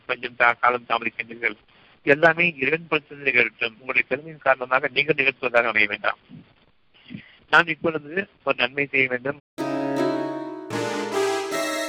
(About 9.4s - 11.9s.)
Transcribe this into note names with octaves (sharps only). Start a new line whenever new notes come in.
C#3 D#4 E4
D#4 E4 F#4
A#2 G#3 D4 A4 A#4
E4 G4 G#4
D#4 C#5 E5 A#6 C7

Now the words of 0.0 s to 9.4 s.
கொஞ்சம் காலம் தாமதிக்கின்றீர்கள். எல்லாமே இறைவன் இறைவன்படுத்த நிகழ்த்தும் உங்களுடைய பெருமையின் காரணமாக நீங்கள் நிகழ்த்துவதாக அமைய வேண்டாம். நான் இப்பொழுது ஒரு நன்மை செய்ய வேண்டும்.